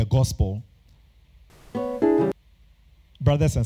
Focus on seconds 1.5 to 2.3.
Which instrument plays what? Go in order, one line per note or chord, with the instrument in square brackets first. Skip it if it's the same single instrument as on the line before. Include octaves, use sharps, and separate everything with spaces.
[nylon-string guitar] B3 C#5
[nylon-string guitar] D4 [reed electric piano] E4 G#4
[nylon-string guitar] C#3 E3 G3